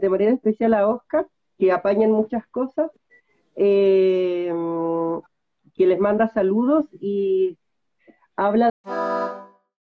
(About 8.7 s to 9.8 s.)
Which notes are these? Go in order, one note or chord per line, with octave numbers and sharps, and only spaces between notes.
G3 B3 E4